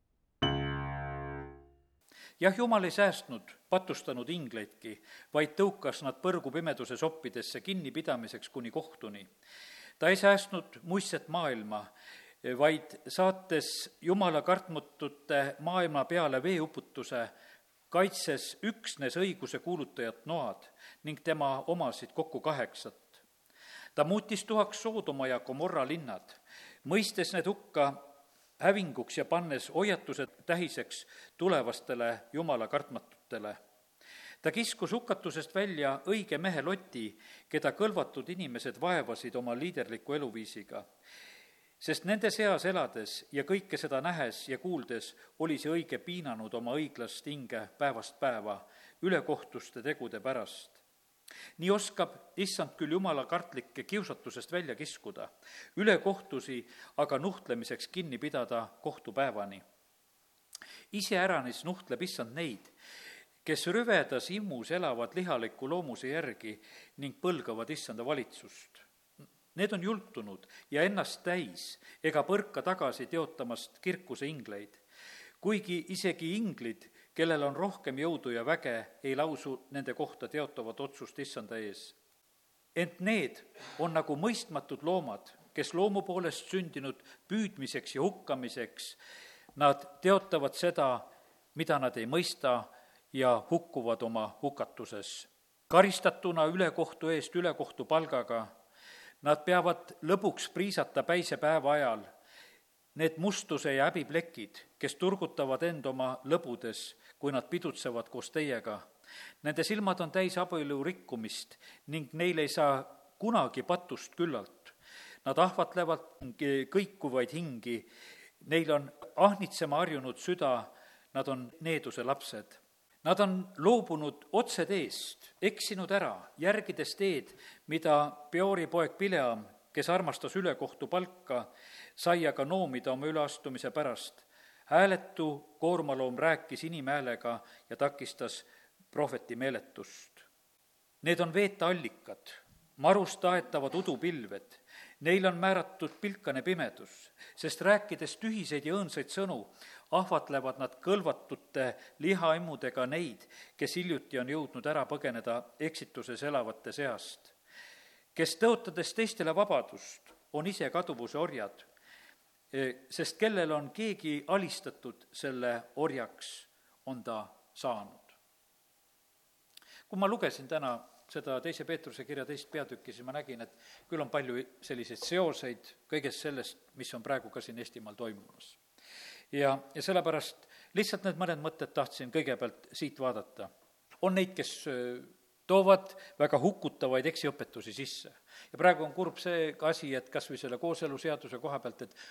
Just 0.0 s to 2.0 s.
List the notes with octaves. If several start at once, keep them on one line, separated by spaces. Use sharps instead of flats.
C#2 F#7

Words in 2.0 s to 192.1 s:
jah, jumal ei säästnud patustanud ingleidki, vaid tõukas nad põrgu pimeduse soppidesse kinnipidamiseks kuni kohtuni. ta ei säästnud muistset maailma, vaid saates jumala kartmatute maailma peale veeuputuse, kaitses üksnes õiguse kuulutajat Noad ning tema omasid kokku kaheksat. ta muutis tuhaks Soodoma ja Gomorra linnad, mõistes need hukka hävinguks ja pannes hoiatused tähiseks tulevastele jumala kartmatutele. ta kiskus hukatusest välja õige mehe Loti, keda kõlvatud inimesed vaevasid oma liiderliku eluviisiga sest nende seas elades ja kõike seda nähes ja kuuldes oli see õige piinanud oma õiglast hinge päevast päeva ülekohtuste tegude pärast. nii oskab issand küll jumala kartlikke kiusatusest välja kiskuda, ülekohtusi aga nuhtlemiseks kinni pidada kohtupäevani. iseäranis nuhtleb issand neid, kes rüvedas immus elavad lihaliku loomuse järgi ning põlgavad issanda valitsust Need on jultunud ja ennast täis ega põrka tagasi teotamast kirkuse ingleid. kuigi isegi inglid, kellel on rohkem jõudu ja väge, ei lausu nende kohta teotavat otsust issanda ees. ent need on nagu mõistmatud loomad, kes loomu poolest sündinud püüdmiseks ja hukkamiseks, nad teotavad seda, mida nad ei mõista ja hukkuvad oma hukatuses. karistatuna ülekohtu eest ülekohtu palgaga Nad peavad lõbuks priisata päise päeva ajal need mustuse ja häbiplekid, kes turgutavad end oma lõbudes, kui nad pidutsevad koos teiega. Nende silmad on täis abielu rikkumist ning neil ei saa kunagi patust küllalt. Nad ahvatlevad kõikuvaid hingi, neil on ahnitsema harjunud süda, nad on needuse lapsed Nad on loobunud otseteest, eksinud ära, järgides teed, mida Peori poeg Pileam, kes armastas ülekohtu palka, sai aga noomida oma üleastumise pärast. hääletu koormaloom rääkis inimhäälega ja takistas prohveti meeletust. Need on veeteallikad, marust aetavad udupilved, neil on määratud pilkane pimedus, sest rääkides tühiseid ja õõnsaid sõnu, ahvatlevad nad kõlvatute lihaimmudega neid, kes hiljuti on jõudnud ära põgeneda eksituses elavate seast. kes tõotades teistele vabadust, on ise kaduvuse orjad, e, sest kellel on keegi alistatud, selle orjaks on ta saanud. kui ma lugesin täna seda teise Peetruse kirja teist peatükki, siis ma nägin, et küll on palju selliseid seoseid kõigest sellest, mis on praegu ka siin Eestimaal toimumas ja, ja sellepärast lihtsalt need mõned mõtted tahtsin kõigepealt siit vaadata. on neid, kes toovad väga hukutavaid eksiõpetusi sisse. ja praegu on kurb see ka asi, et kas või selle kooseluseaduse koha pealt, et